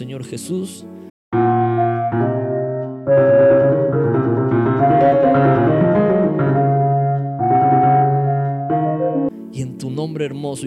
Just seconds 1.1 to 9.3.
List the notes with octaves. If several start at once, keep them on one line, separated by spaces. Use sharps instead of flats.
A#2 F#5
F5
A#2
C3 D#5
C#3 C#5
C3
A#2
C3
C3
C#3
D#3
C#3 A#4
A#2
C3
A#2
C3
A#2
C3
C#3 F5
D#3
C#4
C#4
C4 F5
C#3
C3
A#2
D#3 D#5
F3
G#3
F#3
D#3
C#3
C3
C#3 F5
A#2 F#5
C3
C#3
C3
C#3
F5
D#3 F5
D#5
C5
C#4